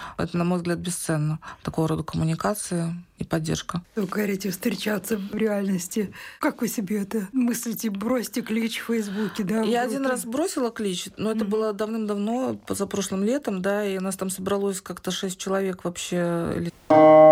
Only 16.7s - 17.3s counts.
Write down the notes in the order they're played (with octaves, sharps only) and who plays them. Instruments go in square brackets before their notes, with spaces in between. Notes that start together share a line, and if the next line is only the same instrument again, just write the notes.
[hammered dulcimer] D#3